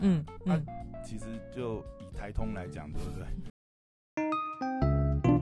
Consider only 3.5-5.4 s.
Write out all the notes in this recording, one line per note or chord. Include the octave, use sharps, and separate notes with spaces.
D#4
D#6
C4 G5
C#2 E5
B1 B2 E3 D4 F4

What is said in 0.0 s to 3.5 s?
嗯。那其实就以台通来讲，对不对？